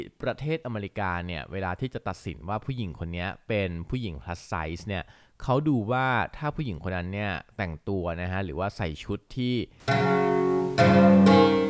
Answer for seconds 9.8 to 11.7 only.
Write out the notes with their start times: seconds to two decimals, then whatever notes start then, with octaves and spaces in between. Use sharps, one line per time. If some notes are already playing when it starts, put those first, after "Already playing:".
9.88 C#3 F#3
10.78 G2 C#3 F3
11.26 D#3 C#4